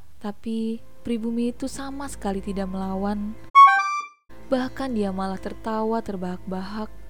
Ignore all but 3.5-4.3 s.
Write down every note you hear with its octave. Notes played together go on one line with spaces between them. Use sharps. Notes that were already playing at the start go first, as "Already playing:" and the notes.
C#6
G5
D6